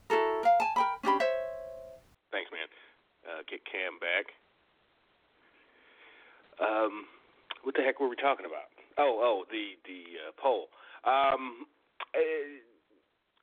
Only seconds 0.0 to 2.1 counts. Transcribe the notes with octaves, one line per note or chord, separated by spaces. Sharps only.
E4 F#4 A4 A#4
A#4 F5
G#5 A5
A#4 G5 B5
C#4 D4 G4 B5
C5 C#5 E5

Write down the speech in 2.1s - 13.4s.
Thanks, man. Uh, get Cam back. Um, what the heck were we talking about? Oh, oh, the the uh, poll. Um, uh,